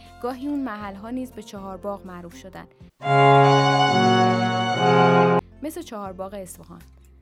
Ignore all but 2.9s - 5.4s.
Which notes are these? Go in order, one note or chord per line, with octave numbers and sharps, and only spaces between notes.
C#3 G#3 F5
F#5
A#2 F#3
F#5
C3 F3 G#3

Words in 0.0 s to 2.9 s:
گاهی اون محلها نیز به چهار باغ معروف شدن